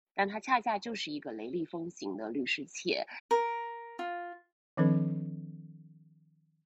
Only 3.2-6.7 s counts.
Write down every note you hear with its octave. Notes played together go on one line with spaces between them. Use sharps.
A#4
F4
D#3 F3 C4 D4 A4 B4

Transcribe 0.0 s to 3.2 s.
但他恰恰就是一个雷厉风行的律师，且